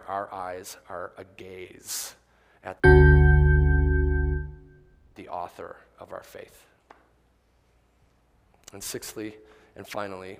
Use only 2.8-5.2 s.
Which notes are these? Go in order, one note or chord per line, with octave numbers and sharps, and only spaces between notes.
G1 D2 D3 C#4 F#4 G6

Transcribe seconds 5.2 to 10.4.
the author of our faith. And sixthly, and finally,